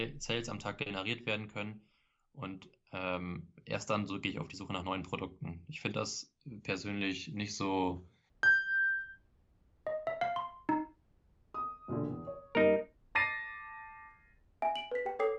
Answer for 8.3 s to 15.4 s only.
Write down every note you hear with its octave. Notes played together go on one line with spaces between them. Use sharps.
G6
D#5
E5
F5
C6
D#4
D#6
E1 A#2 D3
E2
C#5
F#2 G3 A#3 D#4 A#4
A5 D6 A6 A#6 C7 D#7
E5 F#5 G#5
D7 F#7
B4 B6
G4 G5
A4 C#5 G5 D6 D#6 C7